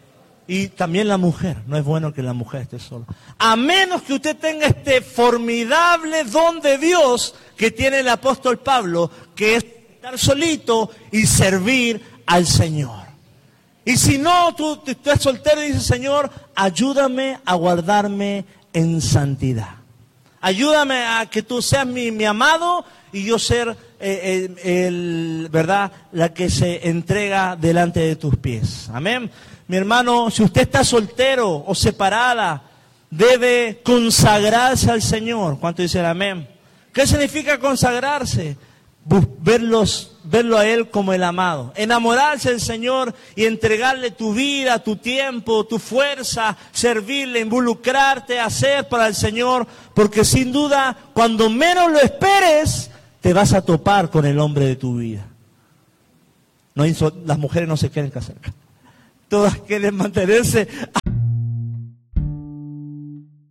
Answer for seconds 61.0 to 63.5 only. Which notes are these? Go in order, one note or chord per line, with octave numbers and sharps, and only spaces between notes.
A#2
D3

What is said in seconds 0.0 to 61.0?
y también la mujer. No es bueno que la mujer esté sola. A menos que usted tenga este formidable don de Dios que tiene el apóstol Pablo, que es estar solito y servir al Señor. Y si no, tú, tú estás soltero y dices, Señor, ayúdame a guardarme en santidad. Ayúdame a que tú seas mi, amado y yo ser eh, el, ¿verdad? la que se entrega delante de tus pies. Amén. Mi hermano, si usted está soltero o separada, debe consagrarse al Señor. ¿Cuánto dicen amén? ¿Qué significa consagrarse? Verlos, verlo a Él como el amado. Enamorarse del Señor y entregarle tu vida, tu tiempo, tu fuerza, servirle, involucrarte, hacer para el Señor. Porque sin duda, cuando menos lo esperes, te vas a topar con el hombre de tu vida. No, las mujeres no se quieren casar. Todas quieren mantenerse.